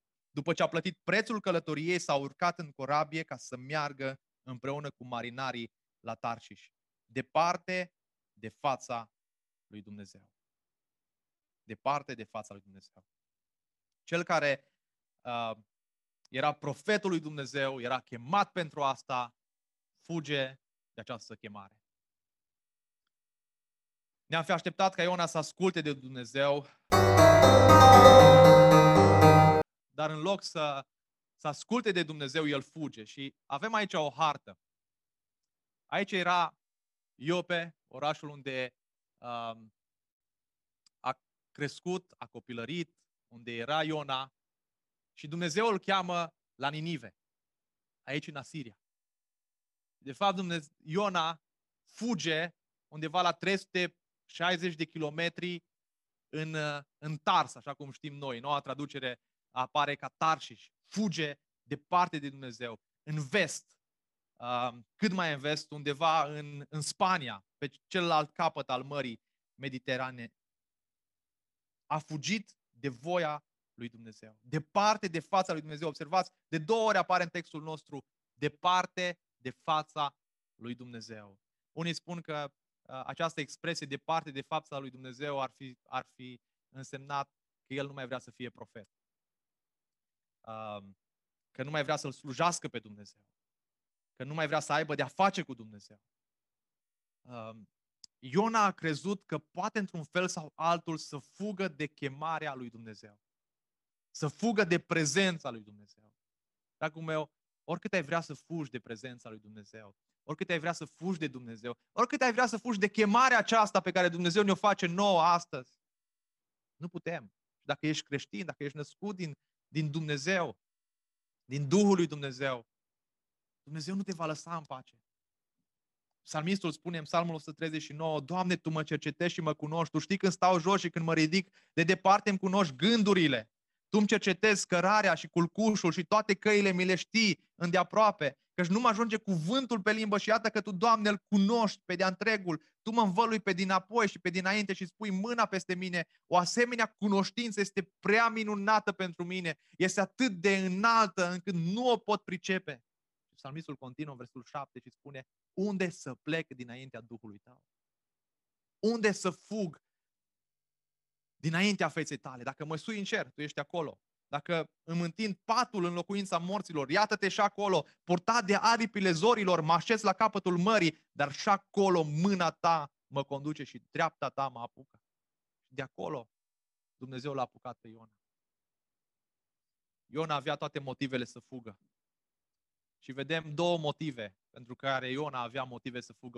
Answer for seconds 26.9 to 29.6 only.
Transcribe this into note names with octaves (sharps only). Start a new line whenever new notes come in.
G2 F#4
D#3 E4
G2 C4
G2 D#4
C4
G2 B3
C4
D#3
D#3
D#3
G2
D#3